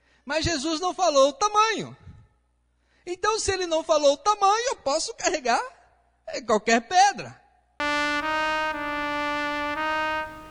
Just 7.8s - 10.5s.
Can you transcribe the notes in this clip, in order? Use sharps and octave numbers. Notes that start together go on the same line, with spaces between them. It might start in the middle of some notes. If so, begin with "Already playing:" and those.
Already playing: D4
D#4
D4
D#4